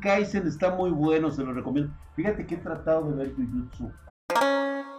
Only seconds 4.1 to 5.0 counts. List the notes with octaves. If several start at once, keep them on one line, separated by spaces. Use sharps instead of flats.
F3
A#3
C#4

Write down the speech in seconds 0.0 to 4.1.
Kaisen está muy bueno, se lo recomiendo. Fíjate que he tratado de ver Jujutsu